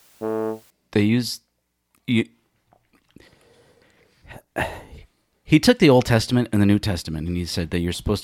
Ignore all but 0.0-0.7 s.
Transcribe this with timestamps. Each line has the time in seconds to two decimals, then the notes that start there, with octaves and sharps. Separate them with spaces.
0.22 A2